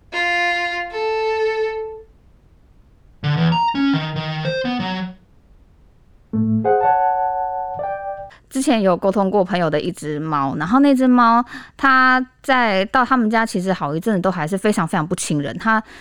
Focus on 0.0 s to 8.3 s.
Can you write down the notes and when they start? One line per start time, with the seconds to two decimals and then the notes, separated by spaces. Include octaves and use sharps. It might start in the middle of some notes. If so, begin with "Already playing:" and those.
0.13 F4
0.91 A4
3.24 D3
3.37 E2
3.52 A#5
3.75 C#4
3.93 D#3
4.16 D#3
4.45 C5
4.65 B3
4.80 F#3
6.33 A2 A3
6.64 G#4 C5 F#5
6.81 C#5 F#5 A5
7.79 D5 G5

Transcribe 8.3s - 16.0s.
之前有沟通过朋友的一只猫，然后那只猫它在到他们家其实好一阵子都还是非常非常不亲人，它